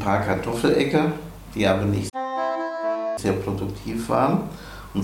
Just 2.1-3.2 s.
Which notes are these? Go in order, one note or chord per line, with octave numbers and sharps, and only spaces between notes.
C4
E4
E4
A3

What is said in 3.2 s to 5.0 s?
sehr produktiv waren. Und